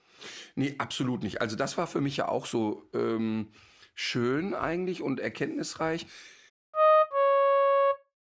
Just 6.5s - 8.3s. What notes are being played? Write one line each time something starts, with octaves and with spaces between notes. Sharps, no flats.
D#5
C#5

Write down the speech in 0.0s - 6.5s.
Nee, absolut nicht. Also das war für mich ja auch so ähm, schön eigentlich und erkenntnisreich